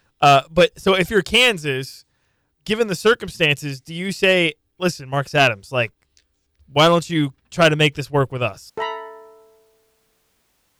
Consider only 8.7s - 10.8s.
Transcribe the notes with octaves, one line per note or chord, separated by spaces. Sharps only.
A4 E5 A#5 B5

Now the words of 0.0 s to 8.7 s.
Uh, but so if you're Kansas, given the circumstances, do you say, listen, Marcus Adams, like, why don't you try to make this work with us?